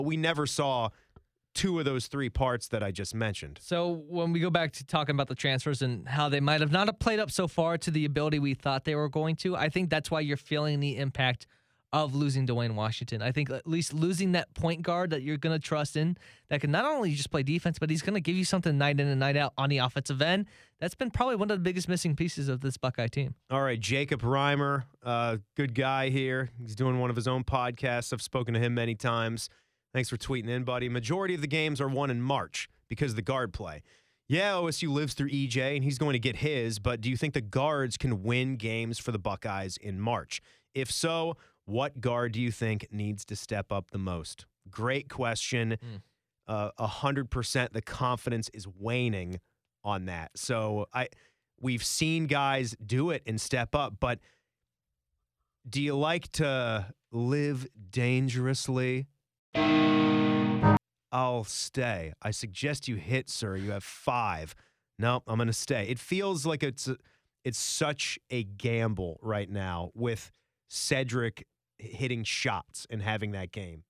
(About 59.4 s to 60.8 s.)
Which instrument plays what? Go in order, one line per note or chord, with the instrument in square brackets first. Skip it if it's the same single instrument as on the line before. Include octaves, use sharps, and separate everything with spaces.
[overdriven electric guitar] G#2 B2 [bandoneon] D#3 [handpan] D#4 E5
[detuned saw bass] G#2 [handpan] D#3 E3 [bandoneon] G3 D#4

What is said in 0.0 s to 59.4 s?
we never saw two of those three parts that I just mentioned. So when we go back to talking about the transfers and how they might have not played up so far to the ability we thought they were going to, I think that's why you're feeling the impact of losing Duane Washington. I think at least losing that point guard that you're going to trust in that can not only just play defense, but he's going to give you something night in and night out on the offensive end. That's been probably one of the biggest missing pieces of this Buckeye team. All right, Jacob Reimer, uh, good guy here. He's doing one of his own podcasts. I've spoken to him many times. Thanks for tweeting in, buddy. Majority of the games are won in March because of the guard play. Yeah, OSU lives through EJ and he's going to get his, but do you think the guards can win games for the Buckeyes in March? If so, what guard do you think needs to step up the most? Great question. Uh, A hundred percent, the confidence is waning on that. So I, We've seen guys do it and step up, but do you like to live dangerously?